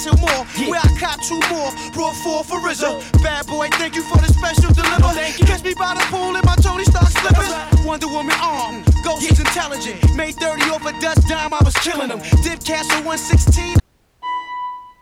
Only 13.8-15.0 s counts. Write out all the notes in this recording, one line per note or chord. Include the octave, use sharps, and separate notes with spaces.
B5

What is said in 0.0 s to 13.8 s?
Hill Mall. Where I caught two more. Brought four for RZA. Bad boy, thank you for the special deliver. Catch me by the pool in my Tony Stark slippers. Wonder Woman arm. Ghost is intelligent. May 30 over dust dime, I was killing them. Dip Castle 116,